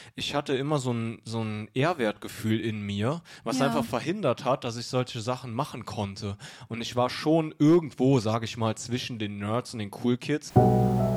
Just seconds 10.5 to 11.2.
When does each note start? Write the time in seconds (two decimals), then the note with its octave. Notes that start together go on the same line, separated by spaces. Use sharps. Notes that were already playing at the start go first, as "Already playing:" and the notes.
10.56 B1 B2 G3 F#5
11.00 E5